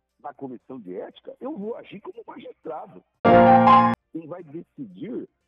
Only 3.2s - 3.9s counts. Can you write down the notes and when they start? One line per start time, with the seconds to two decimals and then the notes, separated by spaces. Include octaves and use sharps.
3.25 A#2 F3 A#3 F5
3.46 G5
3.67 G#5 C6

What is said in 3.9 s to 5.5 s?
quem vai decidir